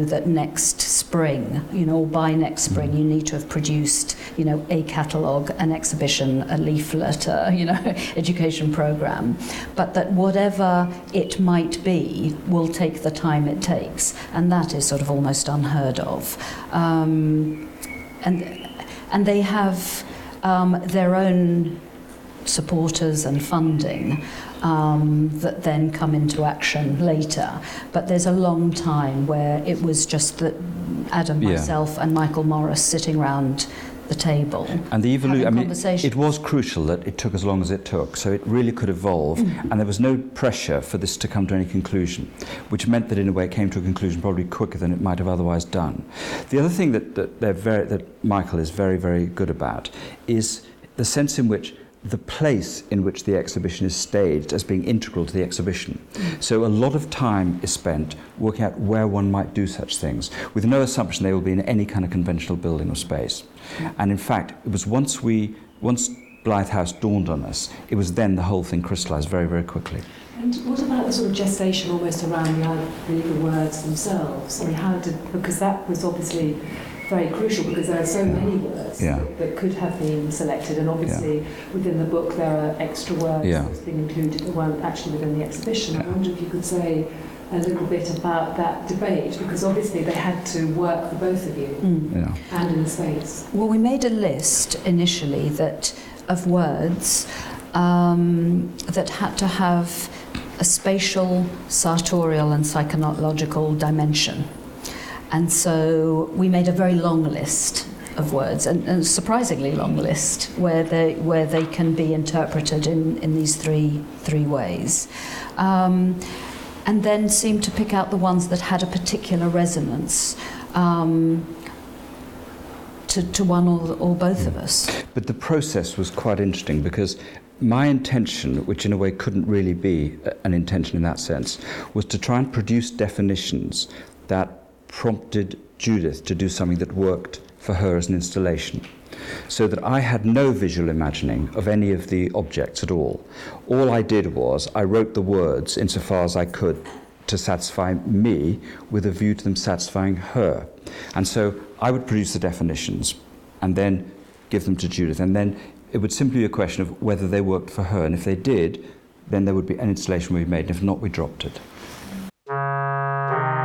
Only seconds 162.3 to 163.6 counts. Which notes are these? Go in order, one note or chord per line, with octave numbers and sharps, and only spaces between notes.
C#3
C3 D#3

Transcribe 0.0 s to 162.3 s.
that next spring, you know, or by next spring, you need to have produced, you know, a catalogue, an exhibition, a leaflet, a, you know, education program. But that whatever it might be will take the time it takes. And that is sort of almost unheard of. Um, and, and they have um, their own supporters and funding um, that then come into action later. But there's a long time where it was just that Adam, Yeah. myself, and Michael Morris sitting round the table. And the evolution, I mean, it was crucial that it took as long as it took, so it really could evolve, Mm. and there was no pressure for this to come to any conclusion, which meant that in a way it came to a conclusion probably quicker than it might have otherwise done. The other thing that, that, they're very, that Michael is very, very good about is the sense in which the place in which the exhibition is staged as being integral to the exhibition. So a lot of time is spent working out where one might do such things, with no assumption they will be in any kind of conventional building or space. And in fact, it was once we, once Blythe House dawned on us, it was then the whole thing crystallised very, very quickly. And what about the sort of gestation almost around the, the, the words themselves? I mean, how did, because that was obviously very crucial because there are so many words Yeah. that, that could have been selected and obviously within the book there are extra words Yeah. that's been included that weren't actually within the exhibition. I wonder if you could say a little bit about that debate because obviously they had to work for both of you Mm. You and in the space. Well, we made a list initially that of words um, that had to have a spatial, sartorial, and psychological dimension. And so we made a very long list of words, and, surprisingly long list, where they where they can be interpreted in, in these three three ways. Um, and then seemed to pick out the ones that had a particular resonance. Um, to, to one or, or both of us. But the process was quite interesting because my intention, which in a way couldn't really be an intention in that sense, was to try and produce definitions that prompted Judith to do something that worked for her as an installation. So that I had no visual imagining of any of the objects at all. All I did was I wrote the words insofar as I could to satisfy me with a view to them satisfying her. And so I would produce the definitions and then give them to Judith. And then it would simply be a question of whether they worked for her. And if they did, then there would be an installation we made. And if not, we dropped it.